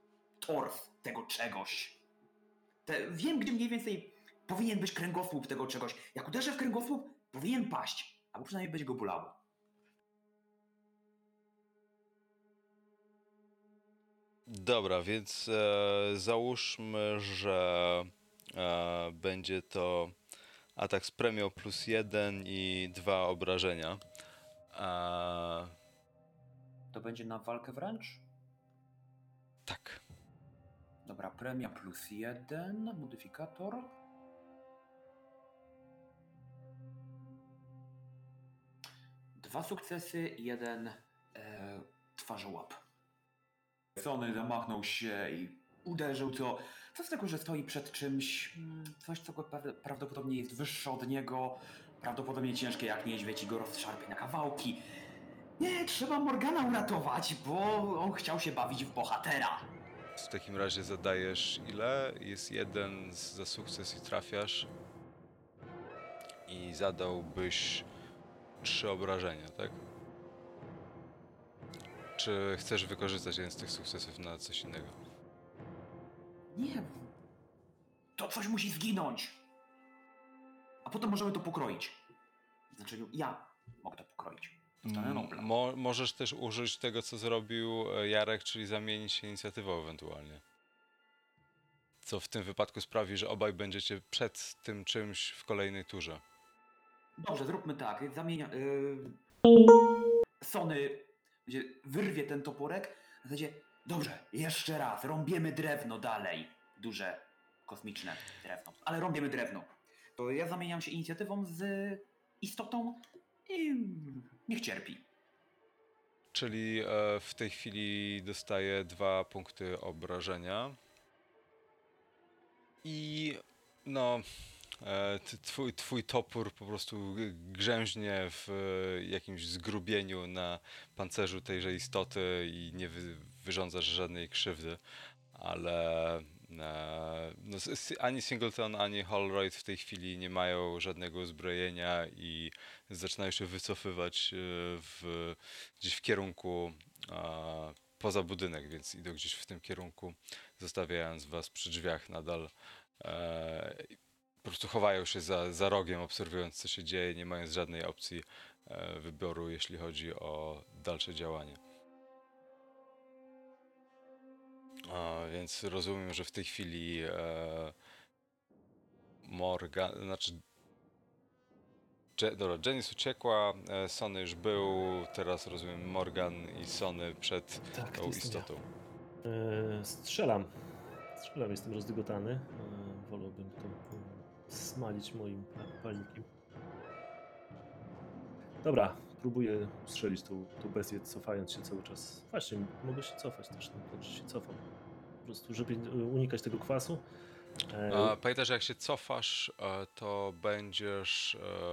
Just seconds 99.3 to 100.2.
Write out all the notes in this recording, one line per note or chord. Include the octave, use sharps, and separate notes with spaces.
A#3
A3
A#4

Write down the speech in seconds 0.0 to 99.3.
tors tego czegoś. Te, wiem, gdzie mniej więcej powinien być kręgosłup tego czegoś. Jak uderzę w kręgosłup, powinien paść, albo przynajmniej będzie go bolało. Dobra, więc e, załóżmy, że e, będzie to atak z premią plus jeden i dwa obrażenia. E, To będzie na walkę wręcz? tak. Dobra, premia plus jeden, modyfikator. Dwa sukcesy, jeden e, twarzołap. Sony zamachnął się i uderzył, co, z tego, że stoi przed czymś, mm, coś, co prawdopodobnie jest wyższe od niego, prawdopodobnie ciężkie jak niedźwiedź i go rozszarpie na kawałki. Nie, trzeba Morgana uratować, bo on chciał się bawić w bohatera. W takim razie zadajesz ile? Jest jeden za sukces i trafiasz. I zadałbyś trzy obrażenia, tak? Czy chcesz wykorzystać jeden z tych sukcesów na coś innego? Nie. To coś musi zginąć. A potem możemy to pokroić. Znaczy, ja mogę to pokroić. Dostanę M- Nobla. Mo możesz też użyć tego, co zrobił e, Jarek, czyli zamienić się inicjatywą ewentualnie. Co w tym wypadku sprawi, że obaj będziecie przed tym czymś w kolejnej turze. Dobrze, zróbmy tak. Zamienia. Yy,